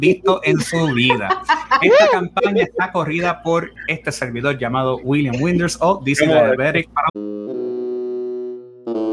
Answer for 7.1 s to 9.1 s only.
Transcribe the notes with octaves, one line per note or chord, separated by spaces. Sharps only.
G#2
C3
B2
A#2
A2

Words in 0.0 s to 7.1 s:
visto en su vida. Esta campaña está corrida por este servidor llamado William Winders o This is para